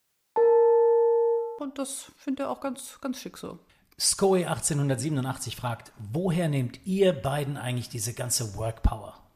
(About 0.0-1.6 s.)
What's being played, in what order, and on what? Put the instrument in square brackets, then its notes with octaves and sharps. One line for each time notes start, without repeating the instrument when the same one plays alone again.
[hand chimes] A#4 A5